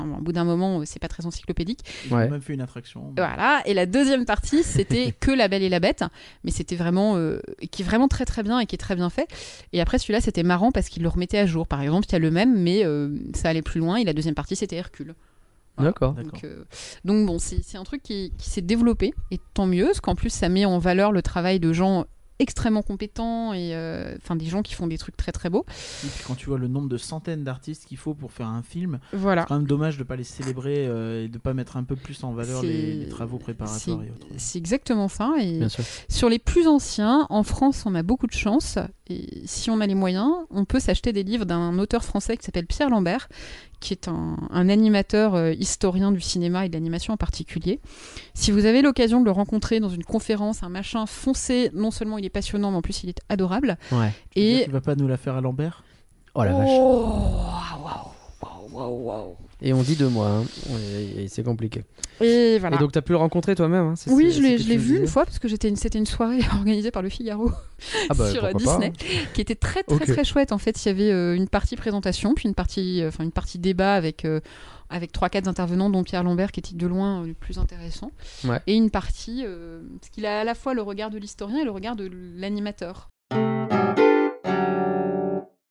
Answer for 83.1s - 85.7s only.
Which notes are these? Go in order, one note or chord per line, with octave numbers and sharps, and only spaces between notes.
C3 A3
G#2 B2 F#3 G3
D4 F4 G4 A4 B4
F#2 D3 F#3 G3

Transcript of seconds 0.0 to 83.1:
hein. Au bout d'un moment, euh, c'est pas très encyclopédique. Ils ont Ouais. même fait une attraction. Voilà. Et la deuxième partie, c'était que La Belle et la Bête, mais c'était vraiment euh, qui est vraiment très très bien et qui est très bien fait. Et après celui-là, c'était marrant parce qu'il le remettait à jour. Par exemple, il y a le même, mais euh, ça allait plus loin. Et la deuxième partie, c'était Hercule. D'accord. D'accord. Donc, euh, donc bon, c'est c'est un truc qui, qui s'est développé et tant mieux, parce qu'en plus ça met en valeur le travail de gens extrêmement compétents et euh, enfin des gens qui font des trucs très très beaux. Et puis quand tu vois le nombre de centaines d'artistes qu'il faut pour faire un film, Voilà. c'est quand même dommage de pas les célébrer euh, et de pas mettre un peu plus en valeur les, les travaux préparatoires et autres. c'est exactement ça. Et Bien sûr. sur les plus anciens, en France, on a beaucoup de chance. Et si on a les moyens, on peut s'acheter des livres d'un auteur français qui s'appelle Pierre Lambert, qui est un, un animateur euh, historien du cinéma et de l'animation en particulier. Si vous avez l'occasion de le rencontrer dans une conférence, un machin, foncé, non seulement il est passionnant, mais en plus il est adorable. Ouais. Tu Et qu'il va pas nous la faire à Lambert? Oh la vache. Oh, waouh, waouh, waouh, waouh. Et on dit deux mois. Hein. Et, et c'est compliqué. Et voilà. Et donc t'as pu le rencontrer toi-même hein, oui, je l'ai, je vu une fois parce que j'étais c'était une soirée organisée par le Figaro Ah bah, sur euh, pas, Disney, qui était très très très chouette. En fait, il y avait euh, une partie présentation, puis une partie, euh, enfin une partie débat avec euh, avec trois quatre intervenants, dont Pierre Lambert qui était de loin euh, le plus intéressant, Ouais. et une partie euh, parce qu'il a à la fois le regard de l'historien et le regard de l'animateur.